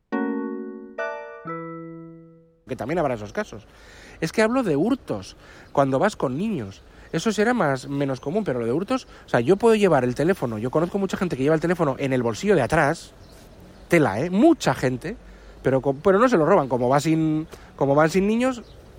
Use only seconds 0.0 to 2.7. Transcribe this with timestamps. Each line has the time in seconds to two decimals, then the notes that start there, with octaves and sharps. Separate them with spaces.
0.12 A3 A#3 C#4 F#4 A#4
0.98 A#4 D5 E5 A5 D6 F#6
1.45 E3 E4 B4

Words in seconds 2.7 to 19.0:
que también habrá esos casos. Es que hablo de hurtos, cuando vas con niños. Eso será más menos común, pero lo de hurtos, o sea, yo puedo llevar el teléfono, yo conozco mucha gente que lleva el teléfono en el bolsillo de atrás, tela, ¿eh? Mucha gente, pero, pero no se lo roban, como va sin como van sin niños,